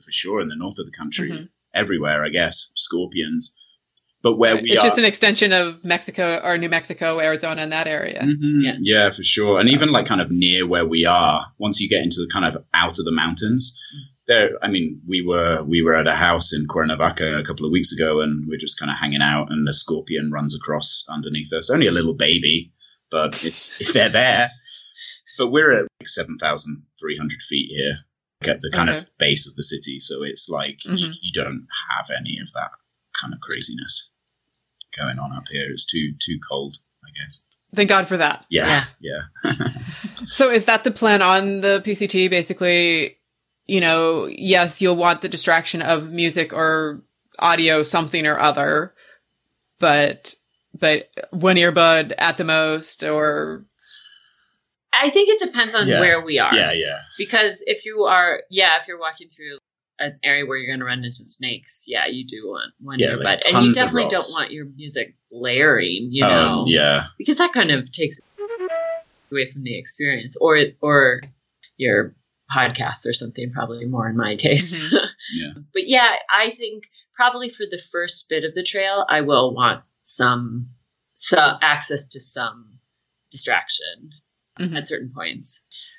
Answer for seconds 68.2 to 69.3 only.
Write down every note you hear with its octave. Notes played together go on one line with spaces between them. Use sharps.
G#4
A#4
F#4
E5